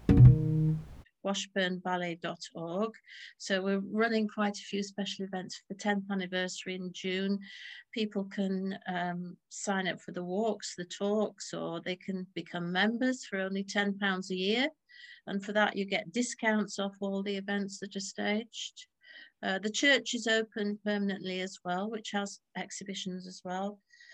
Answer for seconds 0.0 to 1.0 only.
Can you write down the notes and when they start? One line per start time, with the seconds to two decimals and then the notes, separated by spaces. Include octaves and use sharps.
0.09 F#2
0.17 B2
0.25 D#3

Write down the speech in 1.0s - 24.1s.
washburnvalley.org. So we're running quite a few special events for the 10th anniversary in June. People can um, sign up for the walks, the talks, or they can become members for only £10 a year. And for that, you get discounts off all the events that are staged. Uh, the church is open permanently as well, which has exhibitions as well.